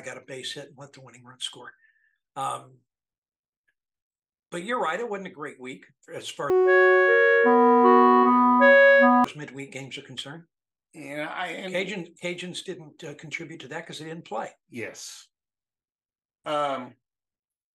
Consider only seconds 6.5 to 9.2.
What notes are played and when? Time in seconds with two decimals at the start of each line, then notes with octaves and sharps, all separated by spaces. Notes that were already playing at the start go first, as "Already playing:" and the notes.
Already playing: F#4
6.68 C#5
7.06 A#4
7.46 B3
7.84 F#4
8.23 B3
8.61 C#5
8.99 B3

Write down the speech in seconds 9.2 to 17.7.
as midweek games are concerned. Yeah, I and, Cajun Cajuns didn't uh, contribute to that because they didn't play. Yes. Um,